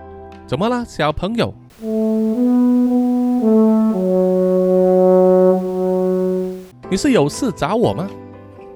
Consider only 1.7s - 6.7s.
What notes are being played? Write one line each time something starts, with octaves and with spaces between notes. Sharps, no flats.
A3
B3
B3
A3
F#3
F#3